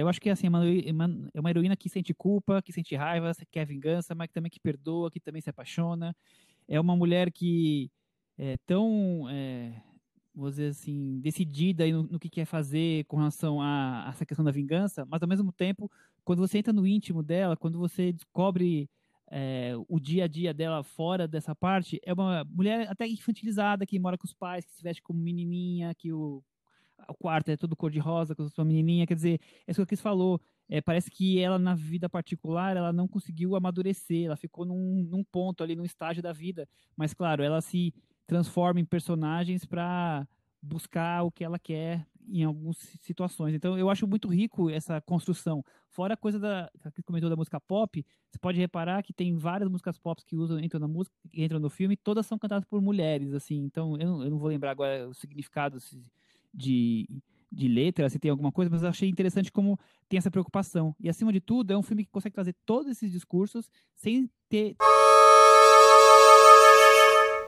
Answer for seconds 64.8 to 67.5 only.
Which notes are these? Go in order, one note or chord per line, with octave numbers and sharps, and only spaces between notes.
A4 C#5 D#5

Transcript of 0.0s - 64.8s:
Eu acho que assim, é uma, é uma heroína que sente culpa, que sente raiva, que quer vingança, mas que também que perdoa, que também se apaixona. É uma mulher que é, tão, é, vou dizer assim, decidida no, no, que quer fazer com relação a, a, essa questão da vingança, mas ao mesmo tempo, quando você entra no íntimo dela, quando você descobre é, o dia a dia dela fora dessa parte, é uma mulher até infantilizada, que mora com os pais, que se veste como menininha, que o, o quarto é todo cor-de-rosa com a sua menininha, quer dizer, é isso que o falou, é, parece que ela na vida particular ela não conseguiu amadurecer, ela ficou num, num ponto ali, num estágio da vida, mas claro, ela se transforma em personagens para buscar o que ela quer em algumas situações. Então eu acho muito rico essa construção. Fora a coisa da que comentou da música pop, você pode reparar que tem várias músicas pop que usam entram na música, entram no filme, todas são cantadas por mulheres, assim. Então eu eu não vou lembrar agora os significados de de letra, se tem alguma coisa, mas eu achei interessante como tem essa preocupação. E acima de tudo, é um filme que consegue trazer todos esses discursos sem ter